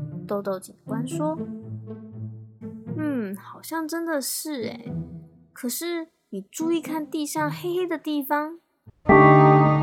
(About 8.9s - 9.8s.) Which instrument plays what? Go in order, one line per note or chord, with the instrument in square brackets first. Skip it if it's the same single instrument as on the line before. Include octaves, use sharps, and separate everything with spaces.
[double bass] D3 D#4 [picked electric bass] A3 D4 [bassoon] G4 [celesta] C#6 D6 B6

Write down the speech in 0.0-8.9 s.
豆豆警官说：“嗯，好像真的是哎。可是你注意看地上黑黑的地方。”